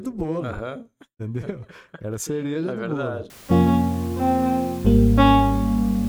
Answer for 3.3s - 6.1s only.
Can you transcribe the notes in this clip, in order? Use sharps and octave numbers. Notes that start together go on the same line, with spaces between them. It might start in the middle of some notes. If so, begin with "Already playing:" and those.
F2 C3 F3 A#3 C#4 F4
C4
G#1 G#2 G3 A#3
C#4